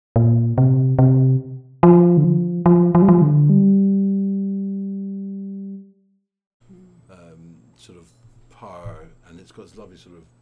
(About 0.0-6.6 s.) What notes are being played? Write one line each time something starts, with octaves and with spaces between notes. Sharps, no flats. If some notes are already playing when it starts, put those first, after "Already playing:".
A#2
C3
C3
F3
D3
F3
F3
F3
G3
F3
D3
G3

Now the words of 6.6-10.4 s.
um, sort of power, and it's got this lovely sort of